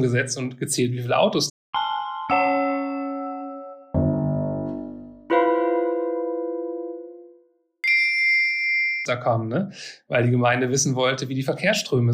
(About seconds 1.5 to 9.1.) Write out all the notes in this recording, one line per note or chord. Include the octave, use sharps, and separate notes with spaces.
G#5 A5 C6
C#4 C#5 F#5 A5 E6
G1
E4 F4 B4 C5 F5 B5
C7 D7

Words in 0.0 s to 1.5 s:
gesetzt und gezählt, wie viele Autos